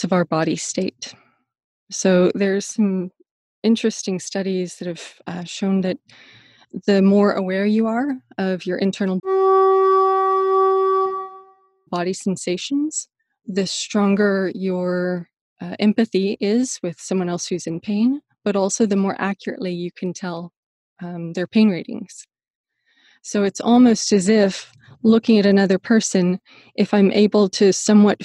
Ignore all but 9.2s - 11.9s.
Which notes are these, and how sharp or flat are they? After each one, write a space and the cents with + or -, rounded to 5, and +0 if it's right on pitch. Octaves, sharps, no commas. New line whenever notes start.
G4 -40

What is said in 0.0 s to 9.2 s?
of our body state. So there's some interesting studies that have uh, shown that the more aware you are of your internal